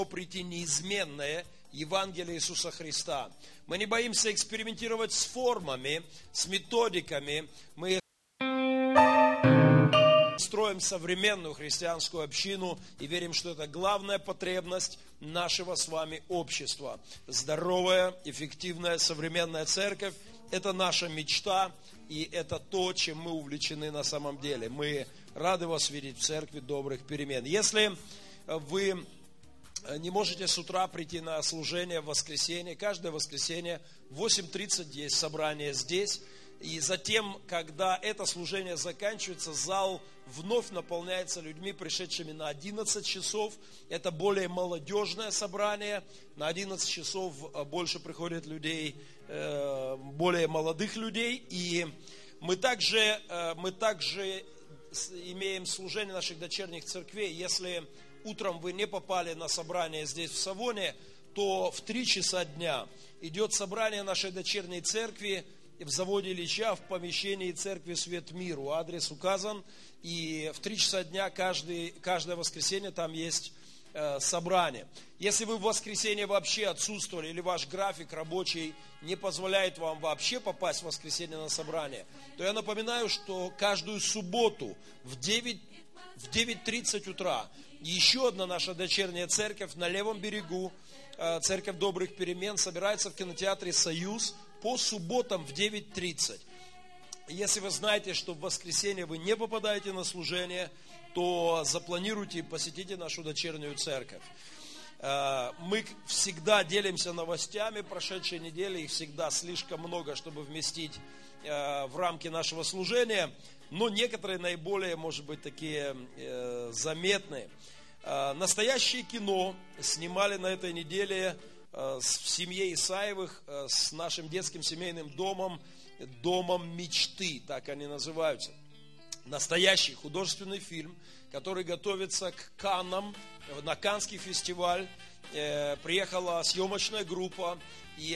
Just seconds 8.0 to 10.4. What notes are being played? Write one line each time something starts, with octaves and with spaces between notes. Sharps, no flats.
C4
D5 D#5 A5
B2 D3 D#3 C4
D#5 D6 F7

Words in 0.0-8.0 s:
прийти неизменное Евангелие Иисуса Христа. Мы не боимся экспериментировать с формами, с методиками. Мы